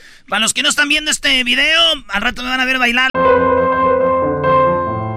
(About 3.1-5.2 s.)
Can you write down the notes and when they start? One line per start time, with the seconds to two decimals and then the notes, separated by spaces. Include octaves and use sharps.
3.14 F2 C5
3.25 B4
3.36 F2 C5
3.46 B4
3.57 F2 C5
3.72 C5
3.79 F2
3.86 B4
4.00 F2 C5
4.22 D3
4.43 F2 C5
4.65 F3
4.87 A2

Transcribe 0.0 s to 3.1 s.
Para los que no están viendo este video, al rato me van a ver bailar